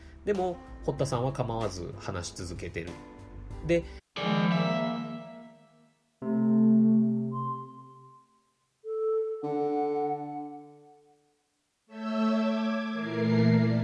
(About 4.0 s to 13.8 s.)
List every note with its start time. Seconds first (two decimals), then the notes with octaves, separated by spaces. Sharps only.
4.17 D#3 F3 G#3 G#4 D5
4.52 A#3 E5
6.22 C3 A3
7.32 C6
8.85 A4
9.43 D3 F#5
11.86 A3 A4 C#5 E5 E6 G6
12.27 D6 G#6
12.91 A#2 E3 A3 A#4 C7
13.50 D5